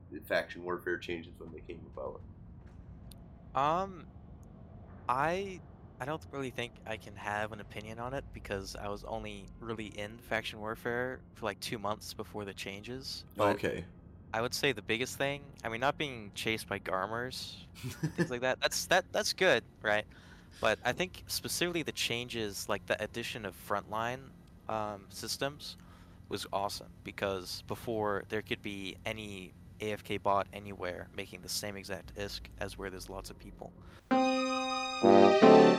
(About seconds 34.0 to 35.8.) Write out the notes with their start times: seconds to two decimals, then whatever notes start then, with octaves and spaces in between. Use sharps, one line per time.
34.11 C4 D#6
35.03 G2 A#2 G4 D#5
35.42 D3 F#3 A3 C4 A5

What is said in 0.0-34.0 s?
faction warfare changes when they came about? Um, I I don't really think I can have an opinion on it because I was only really in faction warfare for like two months before the changes. But okay. I would say the biggest thing, I mean, not being chased by Garmurs, things like that. That's that that's good, right? But I think specifically the changes, like the addition of frontline um, systems, was awesome because before there could be any AFK bot anywhere making the same exact ISK as where there's lots of people.